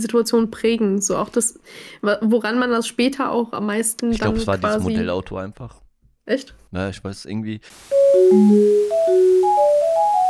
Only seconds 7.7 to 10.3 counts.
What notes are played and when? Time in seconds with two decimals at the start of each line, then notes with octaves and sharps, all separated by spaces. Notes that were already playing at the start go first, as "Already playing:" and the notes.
7.91 C#5
8.14 F#4
8.31 G#3
8.49 G#4
8.91 E5
9.07 F#4
9.43 G#5
9.57 D5
9.81 E5
9.96 G#5
10.13 F#5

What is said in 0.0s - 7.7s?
Situation prägen. So auch das, woran man das später auch am meisten. Ich glaube, es war dieses Modellauto einfach. Echt? Ja, ich weiß irgendwie.